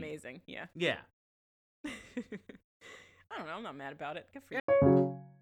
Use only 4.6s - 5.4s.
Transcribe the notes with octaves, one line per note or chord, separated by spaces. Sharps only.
C#5
C#3 F#3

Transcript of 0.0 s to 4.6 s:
Be amazing. Yeah. Yeah. I don't know. I'm not mad about it. Good for you.